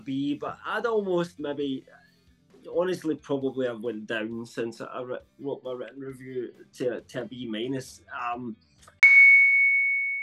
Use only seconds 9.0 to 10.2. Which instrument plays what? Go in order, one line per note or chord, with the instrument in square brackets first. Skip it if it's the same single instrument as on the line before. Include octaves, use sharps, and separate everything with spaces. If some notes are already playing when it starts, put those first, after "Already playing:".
[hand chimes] C#7